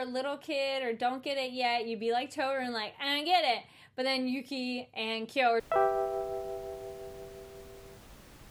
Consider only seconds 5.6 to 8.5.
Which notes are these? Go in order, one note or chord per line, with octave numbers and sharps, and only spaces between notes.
G4 B4 E5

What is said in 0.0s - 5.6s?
a little kid or don't get it yet, you'd be like Toru and like, I don't get it. But then Yuki and Kyo are